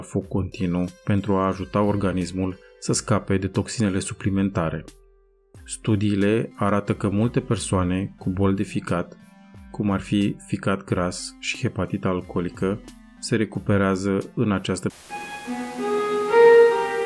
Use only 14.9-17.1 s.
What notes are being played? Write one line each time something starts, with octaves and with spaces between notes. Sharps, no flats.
G#5
B3
G#4
A#4
G4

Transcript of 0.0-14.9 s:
foc continuu pentru a ajuta organismul să scape de toxinele suplimentare. Studiile arată că multe persoane cu bol de ficat, cum ar fi ficat gras și hepatită alcoolică, se recuperează în această